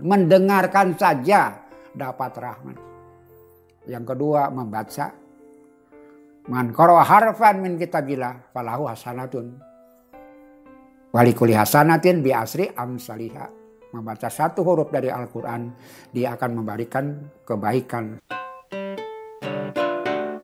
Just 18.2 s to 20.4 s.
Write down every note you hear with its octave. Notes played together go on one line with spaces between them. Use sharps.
C5 F#5
G3
A4
C2 D3 G3 C#5
D4 F4 F#4 B4 E5
A3 D4 F#4 G4 C5 F#5